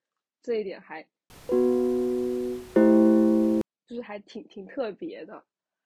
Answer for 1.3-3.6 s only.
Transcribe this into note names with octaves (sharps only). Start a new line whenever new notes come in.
B3 F#4 B4
A3 E4 G4 C5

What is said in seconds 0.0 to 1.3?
这一点还